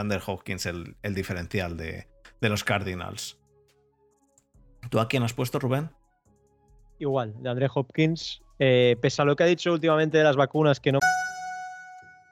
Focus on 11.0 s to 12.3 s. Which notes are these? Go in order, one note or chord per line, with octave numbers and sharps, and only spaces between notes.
F#5